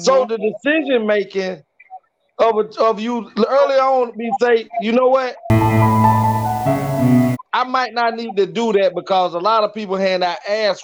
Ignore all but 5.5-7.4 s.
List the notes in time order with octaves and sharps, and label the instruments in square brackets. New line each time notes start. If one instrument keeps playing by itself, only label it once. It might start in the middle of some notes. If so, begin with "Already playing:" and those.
Already playing: [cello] A2 [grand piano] A5
[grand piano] A5
B5
A5
A5
F#5
[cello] C#3 [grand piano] E5
[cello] B2 [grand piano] E5